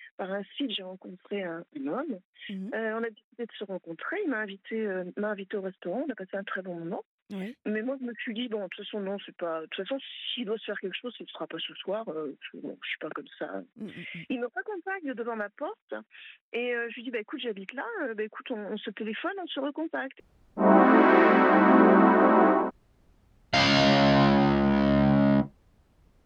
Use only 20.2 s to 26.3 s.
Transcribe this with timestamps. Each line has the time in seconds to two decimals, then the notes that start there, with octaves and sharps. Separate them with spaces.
20.56 G3 A3 C4 D#4 E4 F#4
23.54 C#2 F5